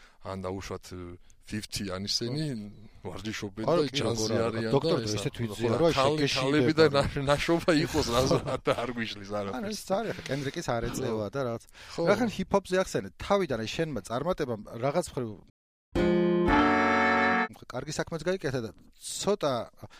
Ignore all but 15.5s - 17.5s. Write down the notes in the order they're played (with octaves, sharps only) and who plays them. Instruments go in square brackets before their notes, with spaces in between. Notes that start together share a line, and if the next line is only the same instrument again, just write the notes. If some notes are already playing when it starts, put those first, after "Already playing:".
[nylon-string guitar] F3 G#3 [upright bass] E4
[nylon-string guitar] F#2 [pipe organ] F#3 A#3 [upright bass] D4 [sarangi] A4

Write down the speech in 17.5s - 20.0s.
კარგი საქმეც გაიკეთა და ცოტა